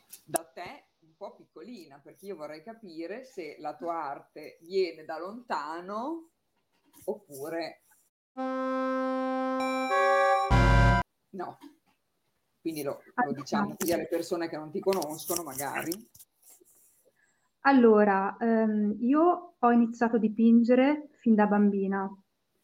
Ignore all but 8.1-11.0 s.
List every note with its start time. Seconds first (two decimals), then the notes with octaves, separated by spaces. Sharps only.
8.37 C4
9.60 G5
9.90 G4 C#5
10.51 G#1 A#2 F#3 F5 G5 B5